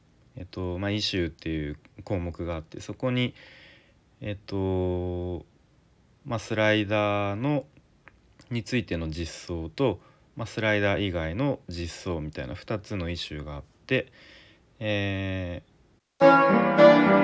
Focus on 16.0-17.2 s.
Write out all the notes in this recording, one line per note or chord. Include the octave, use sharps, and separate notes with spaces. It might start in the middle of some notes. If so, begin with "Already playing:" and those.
E3 C#4
G3 A#3
E3 D4
G3 A#3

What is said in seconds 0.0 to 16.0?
えっとまあイシューっていう項目があってそこにえっとまあスライダーのについての実装と、まあ、スライダー以外の実装みたいな2つのイシューがあって、えー、